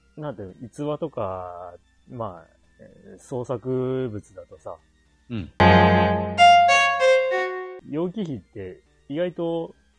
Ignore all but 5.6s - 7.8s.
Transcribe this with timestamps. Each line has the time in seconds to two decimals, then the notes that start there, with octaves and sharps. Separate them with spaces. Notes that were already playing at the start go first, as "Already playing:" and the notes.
Already playing: F#2 F3 G#3
6.37 F5
6.68 C#5
7.00 C5
7.30 F#4